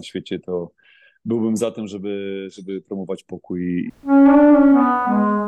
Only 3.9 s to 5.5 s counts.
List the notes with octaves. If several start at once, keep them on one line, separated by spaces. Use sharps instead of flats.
C#4
D4
C#4
B3
G#3